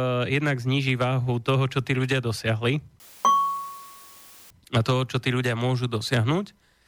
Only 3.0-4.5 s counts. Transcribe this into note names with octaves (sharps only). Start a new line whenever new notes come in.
C#6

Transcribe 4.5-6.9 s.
a toho, čo tí ľudia môžu dosiahnuť.